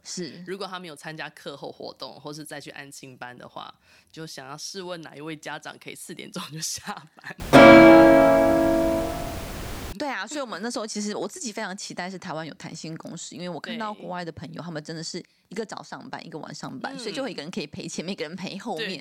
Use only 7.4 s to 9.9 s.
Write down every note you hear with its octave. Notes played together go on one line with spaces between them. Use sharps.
E3 A#3 C#4 E4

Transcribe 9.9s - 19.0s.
对啊，所以我们那时候其实我自己非常期待是台湾有弹性工时，因为我看到国外的朋友，他们真的是一个早上班，一个晚上班，嗯、所以就会一个人可以陪前面，一个人陪后面。